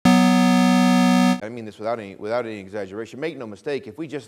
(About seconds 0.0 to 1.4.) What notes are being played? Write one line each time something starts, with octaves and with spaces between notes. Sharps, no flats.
F#3 B3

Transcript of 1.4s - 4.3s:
I mean this without any, without any exaggeration, make no mistake, if we just